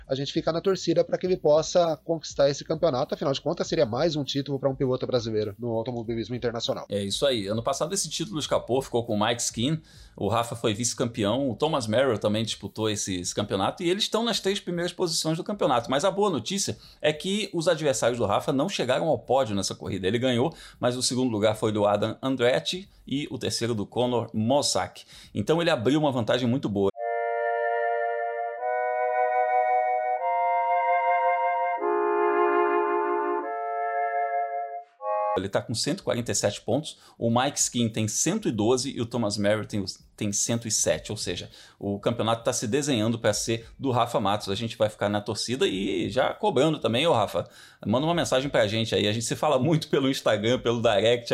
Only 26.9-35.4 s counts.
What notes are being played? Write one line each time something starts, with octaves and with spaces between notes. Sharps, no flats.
A#4 D5 F5
B4 D#5 F#5
C5 F5 A#5
D4 F4 G#4
A4 C#5 F5
C5 D#5 G#5 C#6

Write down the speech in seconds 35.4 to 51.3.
Ele está com 147 pontos, o Mike Skin tem 112 e o Thomas Merritt tem, tem 107. Ou seja, o campeonato está se desenhando para ser do Rafa Matos. A gente vai ficar na torcida e já cobrando também, ô Rafa. Manda uma mensagem para a gente aí. A gente se fala muito pelo Instagram, pelo Direct.